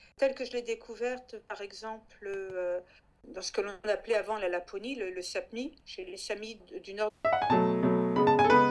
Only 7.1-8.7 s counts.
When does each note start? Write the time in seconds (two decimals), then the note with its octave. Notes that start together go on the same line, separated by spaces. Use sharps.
7.25 E5
7.33 F#5
7.42 G#5
7.50 B2 F#3 A3 A5
7.83 B2 F#3 A3
8.16 C#3 G#3 B3 B5
8.27 A5
8.39 G#5
8.44 A4
8.49 C#3 G#3 B3 B4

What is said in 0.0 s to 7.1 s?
telle que je l'ai découverte par exemple euh, dans ce que l'on appelait avant la Laponie, le, le, chez les Samis du nord